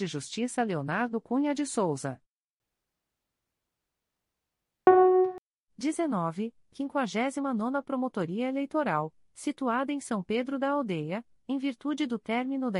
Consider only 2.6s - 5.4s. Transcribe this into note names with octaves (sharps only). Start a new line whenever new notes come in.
F#4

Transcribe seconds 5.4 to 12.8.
19, 59 Promotoria Eleitoral, situada em São Pedro da Aldeia, em virtude do término da